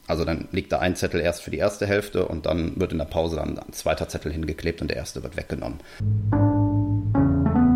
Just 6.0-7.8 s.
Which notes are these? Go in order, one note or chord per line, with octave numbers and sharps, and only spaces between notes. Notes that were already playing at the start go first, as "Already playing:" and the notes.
Already playing: A1 G#2
A1 G#2 D4
F#1 E2 C#3 C#4
A3
B3